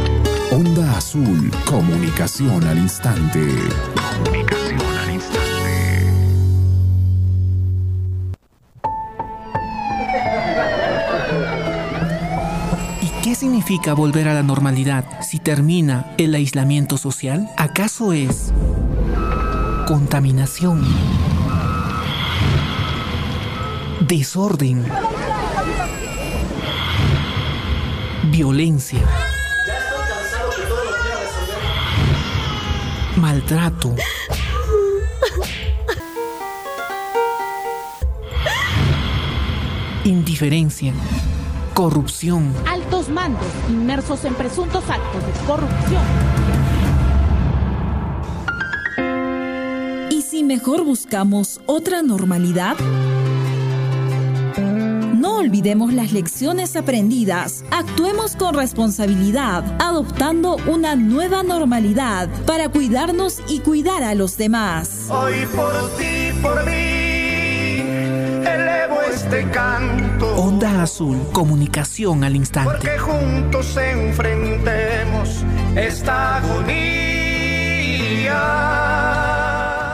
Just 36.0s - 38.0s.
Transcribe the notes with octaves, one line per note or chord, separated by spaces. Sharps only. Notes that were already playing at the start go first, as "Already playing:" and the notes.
Already playing: E4
A#4
G4
C#5
F5
G4 G5
A#4
G4
A#4